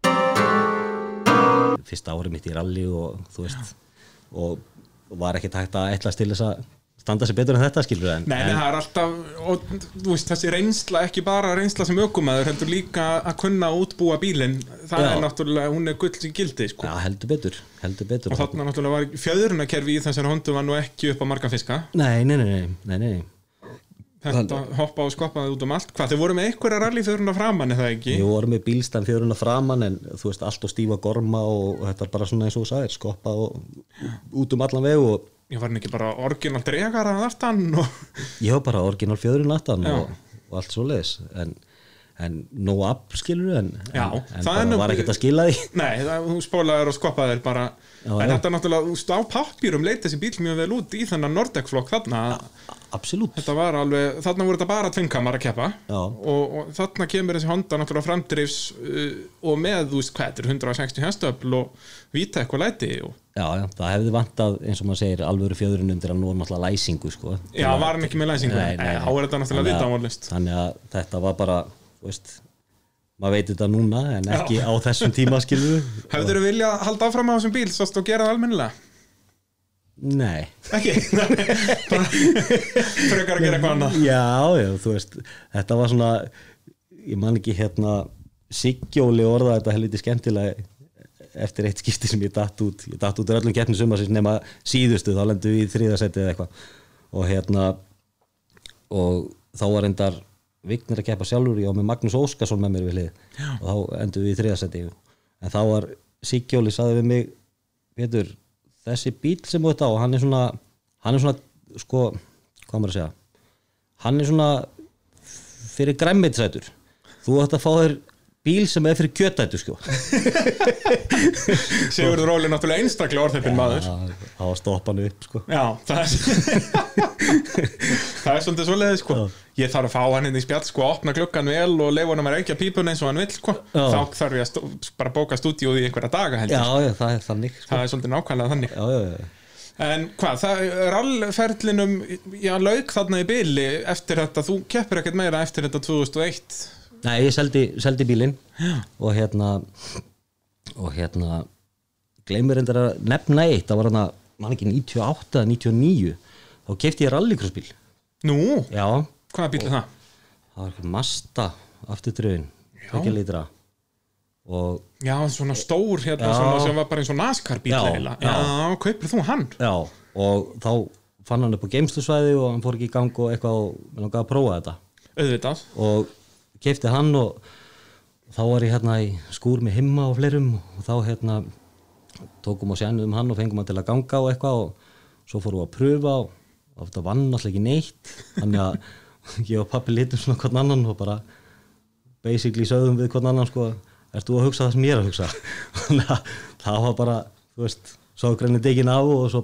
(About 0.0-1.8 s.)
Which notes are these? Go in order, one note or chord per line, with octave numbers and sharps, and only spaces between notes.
C4 D5 A#5
G#3 F#4 G4 A4
B2 A#3 B3 C#4 D#4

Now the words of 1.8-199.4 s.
fyrsta ári mitt í rally og þú veist, og var ekki takt að ætla til þess að standa sér betur en þetta skilur en, Nei, en það er alltaf, og, þú veist, þessi reynsla, ekki bara reynsla sem ökumæður, heldur líka að kunna útbúa bílinn, það Já. er náttúrulega, hún er gull sem gildi, sko. já, heldur betur, heldur betur Og þarna náttúrulega var fjöðrunakerfi í þessari hondu var nú ekki upp á marga fiska. Nei, nei, nei, nei, nei, nei. Þetta hoppa og skoppaði út um allt. Hvað, þau voru með einhverja rallyfjöruna framann, eða ekki? Við vorum með bílstæðan fjöruna framann en þú veist allt og stífa gorma og, og þetta er bara svona eins og þú sagðir skoppa og út um allan veg og Ég var ekki bara orginal dregar að þartan og... ég var bara orginal fjörun aftan og, og allt svo leiðis en, en no up skilur en, Já, en, en það bara var ekkert að skila því Nei, það, þú spólaðir og skoppaðir bara Já, En þetta er náttúrulega, þú veist, á pappýrum leit þessi bíl mjög vel út í þennan Nordec-flokk þarna Absolutt Þetta var alveg, þarna voru þetta bara tvinnkamar að keppa og, og þarna kemur þessi Honda náttúrulega framdrifs uh, og með, þú veist, hvað þetta er 160 hestöfl og víta eitthvað læti og, Já, já, það hefði vantað eins og maður segir alvöru fjöðurinn undir að nú náttúrulega læsingu sko. Já, var hann ekki með læsingu? Nei, nei, þá er þetta náttúrulega að- vitanvotlaust. Þannig að þetta var bara, þú veist maður veit þetta núna en ekki á þessum tíma skilur Hefur þú viljað halda áfram á þessum bíl? Sást og gera það almennilega? Nei. Ekki? Bara frekar að gera eitthvað annað. Já, já, þú veist þetta var svona, ég man ekki hérna Siggjóli orðaði þetta helviti skemmtilega eftir eitt skipti sem ég datt út. Ég datt út úr öllum keppni sumarsins nema síðustu þá lendu við í þriðasetti eða eitthvað. Og hérna og þá var endar Vignir að keppa sjálfur, ég á með Magnús Óskarsson með mér við hlið. Já. og þá endur við í þriðasetti en þá var Siggjóli saði við mig Pétur, þessi bíl sem þú ert á hann er svona, hann er svona sko, hvað maður að segja? Hann er svona fyrir græmmitsætur þú ætti að fá þér bíl sem er fyrir kjötætu sko Sigurður Róli er náttúrulega einstaklega orðheppin maður á að stoppa hann upp sko Já, það er Það er svolítið svoleiðið sko Já. Ég þarf að fá hann inn í spjall sko opna klukkan vel og leifa hann að reykja pípun eins og hann vill sko Já. Þá þarf ég að bara bóka stúdíu í einhverja daga held já, ég já, það er þannig sko. Það er svolítið nákvæmlega þannig já. En hvað, það er allferlinum Já, lauk þarna í byli eftir þetta Þú keppir ekkert meira eftir þetta 2001 Nei, ég seldi, seldi bílinn og hérna og hérna gleymur endur að nefna eitt það var hann að, mann ekki 98 eða 99 þá kefti ég rallycrossbíl. Nú, já, hvaða bíl er það? það var eitthvað Mazda afturdröðin, ekki litra. Og Já, svona stór hérna Já. svona, sem var bara eins og NASCAR bíl Já, já. já, kaupir þú hann? Já, og þá fann hann upp á geimslusvæði og hann fór ekki í gang og eitthvað og mér langaði að prófa þetta. Auðvitað. Og kefti hann og þá var ég hérna í skúr með himma og fleirum og þá hérna tókum og sjánuðum hann og fengum hann til að ganga og eitthvað og svo fórum við að pröfa og ofta vann alltaf ekki neitt þannig að ég og pappi litum svona hvern annan og bara basically sögðum við hvern annan sko erst þú að hugsa það sem ég er að hugsa? Þannig að það var bara þú veist, svo grænni degin á og svo